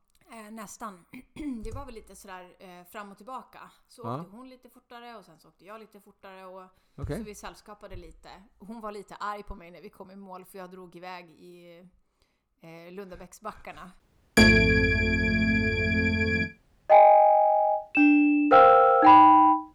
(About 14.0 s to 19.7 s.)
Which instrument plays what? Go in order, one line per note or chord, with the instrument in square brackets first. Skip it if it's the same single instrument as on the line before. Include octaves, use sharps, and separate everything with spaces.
[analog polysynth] G#1 F2 A3 G#6 D7
[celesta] D#5 G5 G#5
D4 E7
A#4 C5 F5 G5 E6 F6
D#4 G5 B5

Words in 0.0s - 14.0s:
Eh, nästan. Det var väl lite sådär eh, fram och tillbaka. Så Ja. åkte hon lite fortare och sen så åkte jag lite fortare. Och, okej. Så vi sällskapade lite. Hon var lite arg på mig när vi kom i mål för jag drog iväg i eh, Lundabäcksbackarna.